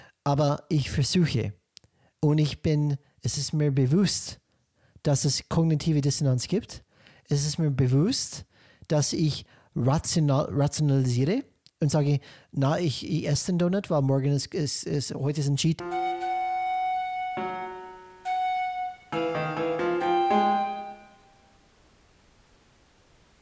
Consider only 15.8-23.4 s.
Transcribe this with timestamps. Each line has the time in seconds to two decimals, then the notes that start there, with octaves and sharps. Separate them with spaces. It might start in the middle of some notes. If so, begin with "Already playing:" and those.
Already playing: F3
15.91 F#5
16.21 F#5
17.37 F#3
18.25 F#5
19.12 E3 F5
19.35 D#3
19.57 E3
19.79 F3
20.00 F3 G5
20.30 G#3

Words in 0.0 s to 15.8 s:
aber ich versuche. Und ich bin, es ist mir bewusst, dass es kognitive Dissonanz gibt. Es ist mir bewusst, dass ich rational, rationalisiere und sage, na, ich, ich esse den Donut, weil morgen ist, ist, ist, heute ist ein Cheat